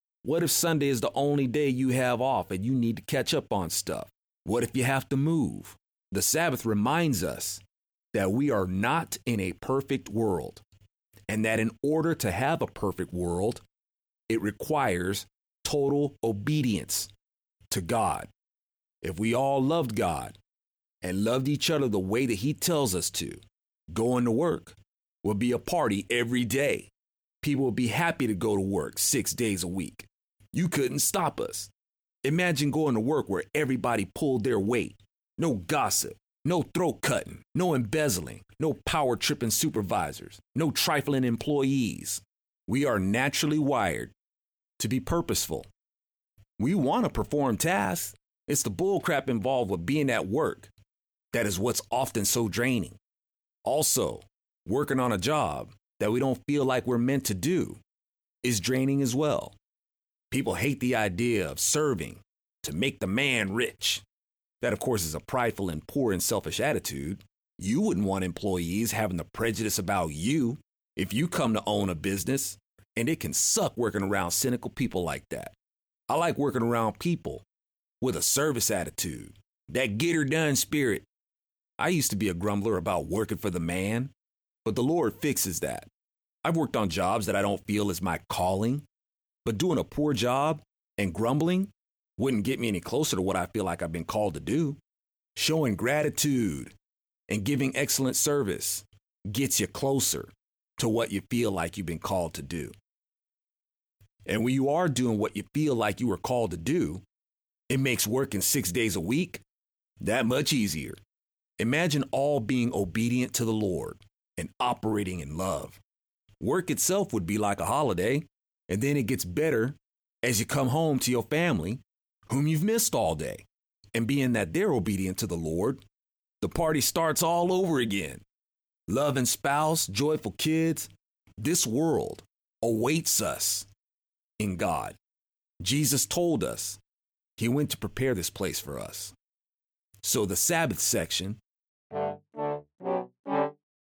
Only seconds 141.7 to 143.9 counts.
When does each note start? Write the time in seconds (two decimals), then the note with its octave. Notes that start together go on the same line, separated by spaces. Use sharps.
141.92 G2 D3 A3
142.36 D2 D3 A3 D4
142.82 B2 F#3 C#4 G4
143.26 D3 G3 C#4